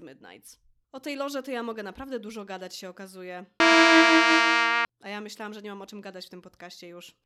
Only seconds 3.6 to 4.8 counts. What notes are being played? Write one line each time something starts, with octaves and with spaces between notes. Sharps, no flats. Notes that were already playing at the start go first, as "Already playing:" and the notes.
Already playing: A#3 E4